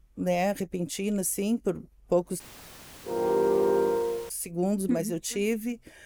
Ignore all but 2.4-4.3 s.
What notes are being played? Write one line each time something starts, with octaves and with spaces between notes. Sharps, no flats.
E2 G2 F4 G4 A#4 C5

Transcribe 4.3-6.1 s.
segundos, mas uhum. eu tive.